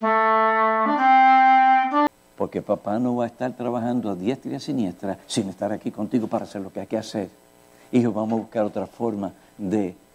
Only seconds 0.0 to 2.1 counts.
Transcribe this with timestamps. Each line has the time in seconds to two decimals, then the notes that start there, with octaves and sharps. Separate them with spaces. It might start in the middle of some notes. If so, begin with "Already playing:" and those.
0.01 A3
0.86 D4
0.97 C4
1.91 D4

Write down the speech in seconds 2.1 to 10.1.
Porque papá no va a estar trabajando a diestra y a siniestra sin estar aquí contigo para hacer lo que hay que hacer. Hijo, vamos a buscar otra forma de